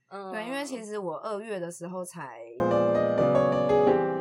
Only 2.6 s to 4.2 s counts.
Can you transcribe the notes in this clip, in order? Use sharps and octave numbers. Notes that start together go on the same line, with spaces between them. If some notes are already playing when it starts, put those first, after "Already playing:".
Already playing: A#2 F3 G#3 B3 C5
D5
D#5
C#3 F#3 B3 D5
C#5
D5
G#4
E3 G3 C4 G4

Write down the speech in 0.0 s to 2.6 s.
嗯，对，因为其实我二月的时候才